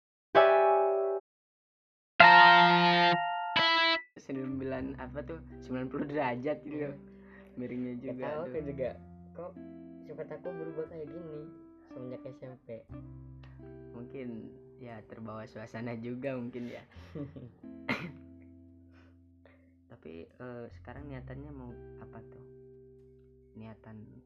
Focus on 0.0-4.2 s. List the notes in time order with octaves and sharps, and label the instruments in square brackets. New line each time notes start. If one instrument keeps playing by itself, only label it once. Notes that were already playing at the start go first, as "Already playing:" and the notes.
[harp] G4 B4 C#5 D5 E5 G#5
[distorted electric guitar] F3 C5 [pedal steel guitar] F5 A5 A#5
[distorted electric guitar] E4 E5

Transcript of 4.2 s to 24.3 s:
9 apa tuh 90 derajat gitu. Iya. miringnya Gak juga. tahu aku juga kok sifat aku berubah kayak gini semenjak SMP mungkin ya terbawa suasana juga mungkin ya. Tapi eh, sekarang niatannya mau apa tuh? Niatan